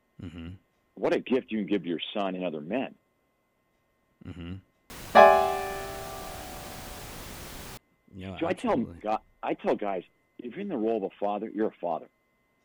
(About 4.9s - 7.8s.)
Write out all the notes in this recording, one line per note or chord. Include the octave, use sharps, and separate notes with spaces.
G4 D5 E5 F#5 G#5 C6